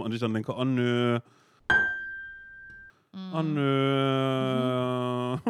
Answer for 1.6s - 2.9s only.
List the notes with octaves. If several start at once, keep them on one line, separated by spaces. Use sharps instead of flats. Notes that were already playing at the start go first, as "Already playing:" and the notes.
G6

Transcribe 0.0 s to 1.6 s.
Und ich dann denke, oh nö,